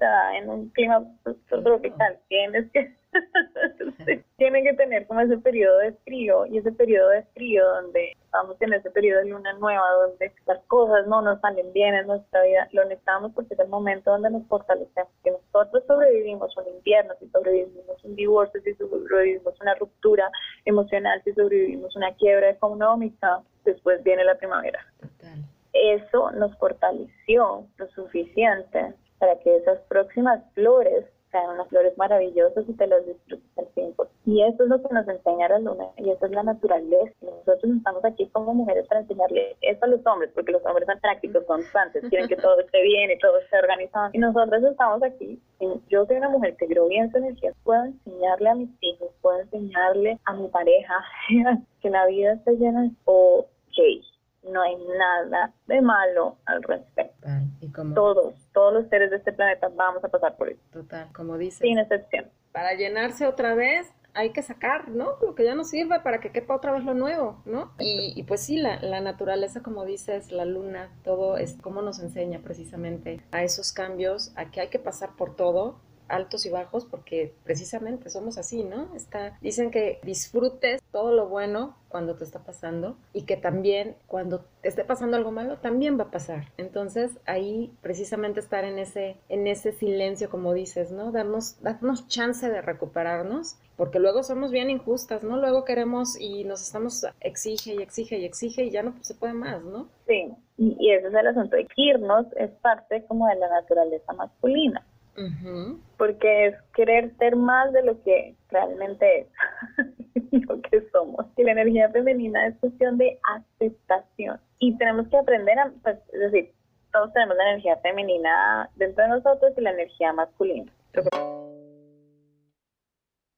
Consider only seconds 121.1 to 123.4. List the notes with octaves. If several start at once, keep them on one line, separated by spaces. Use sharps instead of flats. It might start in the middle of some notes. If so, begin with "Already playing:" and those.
D3 C#5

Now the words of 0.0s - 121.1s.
te da en un clima tropical, tienes que tienen que tener como ese periodo de frío y ese periodo de frío donde estamos en ese periodo de luna nueva donde las cosas no nos salen bien en nuestra vida, lo necesitamos porque es el momento donde nos fortalecemos, que nosotros sobrevivimos un invierno, si sobrevivimos un divorcio, si sobrevivimos una ruptura emocional, si sobrevivimos una quiebra económica, después viene la primavera. Eso nos fortaleció lo suficiente para que esas próximas flores sean unas flores maravillosas y te las disfrutes al 100%. Y eso es lo que nos enseña la luna y eso es la naturaleza. Nosotros estamos aquí como mujeres para enseñarle eso a los hombres, porque los hombres son prácticos, constantes, quieren que todo esté bien y todo esté organizado. Y nosotros estamos aquí. Yo soy una mujer que creo bien su energía, puedo enseñarle a mis hijos, puedo enseñarle a mi pareja que la vida está llena de ok, no hay nada de malo al respecto. Y como todos, todos los seres de este planeta vamos a pasar por eso. Total, como dice. Sin excepción. Para llenarse otra vez hay que sacar, ¿no? Lo que ya no sirve para que quepa otra vez lo nuevo, ¿no? Y, pues sí, la, la, naturaleza, como dices, la luna, todo es como nos enseña precisamente a esos cambios, a que hay que pasar por todo, altos y bajos, porque precisamente somos así, ¿no? Está, dicen que disfrutes todo lo bueno cuando te está pasando y que también cuando te esté pasando algo malo también va a pasar. Entonces ahí precisamente estar en ese, en ese silencio, como dices, ¿no? Darnos, darnos chance de recuperarnos porque luego somos bien injustas, ¿no? Luego queremos y nos estamos exige y exige y exige y ya no se puede más, ¿no? Sí, y ese es el asunto de irnos es parte como de la naturaleza masculina. Porque es querer ser más de lo que realmente es, lo que somos. Y la energía femenina es cuestión de aceptación. Y tenemos que aprender a, pues, es decir, todos tenemos la energía femenina dentro de nosotros y la energía masculina. Lo que